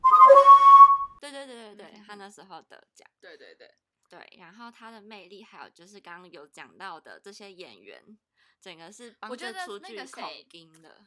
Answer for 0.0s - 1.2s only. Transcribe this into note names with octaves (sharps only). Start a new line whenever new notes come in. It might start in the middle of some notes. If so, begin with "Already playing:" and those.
C6
D#6
C6
C#5
C#6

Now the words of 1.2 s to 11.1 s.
对对对对对，嗯她那时候得奖。对对对，对，然后她的魅力还有就是刚刚有讲到的这些演员，整个是帮我觉这出剧得那个谁口音的。